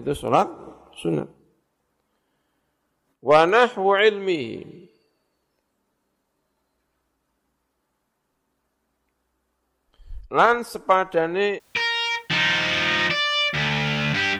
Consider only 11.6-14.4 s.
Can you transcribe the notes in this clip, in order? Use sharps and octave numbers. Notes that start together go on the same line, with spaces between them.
A#4
F3 D#4
D5
D2
G2 G4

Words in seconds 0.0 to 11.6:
itu salat sunat. Wa nahwu ilmi Lan sepadane